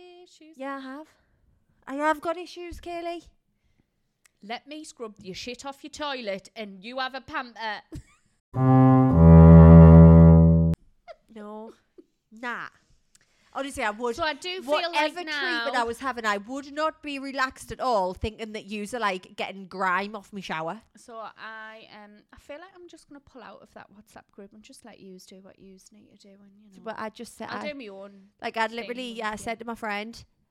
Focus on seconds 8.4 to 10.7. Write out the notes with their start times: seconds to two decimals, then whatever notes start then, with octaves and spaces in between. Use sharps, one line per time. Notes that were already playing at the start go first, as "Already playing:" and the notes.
8.57 C3
9.16 E2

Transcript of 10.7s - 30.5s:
No. nah. Honestly, I would. So I do feel Whatever like treatment. I was having, I would not be relaxed at all, thinking that yous are like getting grime off my shower. So I um I feel like I'm just gonna pull out of that WhatsApp group and just let yous do what yous need to do, and you know. But I just said, I, do my own. Like I'd literally, yeah, I said to my friend,